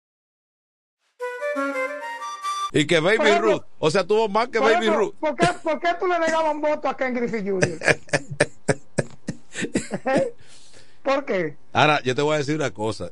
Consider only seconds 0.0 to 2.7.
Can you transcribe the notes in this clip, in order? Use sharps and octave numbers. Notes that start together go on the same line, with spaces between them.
B4
D5
C#4
C5
D5
A#5
D6
D6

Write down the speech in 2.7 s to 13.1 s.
Y que Baby ejemplo, Ruth, o sea, tuvo más que Baby ejemplo, Ruth. ¿por qué, por qué tú le negabas un voto a Ken Griffey Jr.? ¿Por qué? Ahora, yo te voy a decir una cosa.